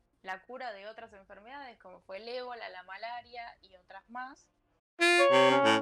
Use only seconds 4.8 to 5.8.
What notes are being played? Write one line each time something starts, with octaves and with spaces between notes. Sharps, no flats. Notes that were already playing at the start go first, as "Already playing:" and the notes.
F4
C#5
C3
C#4
A2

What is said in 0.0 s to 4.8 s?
la cura de otras enfermedades como fue el ébola, la malaria y otras más